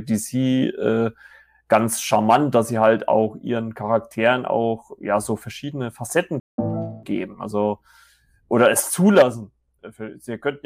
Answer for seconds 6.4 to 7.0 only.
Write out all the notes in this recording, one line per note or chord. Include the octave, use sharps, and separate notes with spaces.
A2 E3 D5
E5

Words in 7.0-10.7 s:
geben. Also oder es zulassen. Sie könnten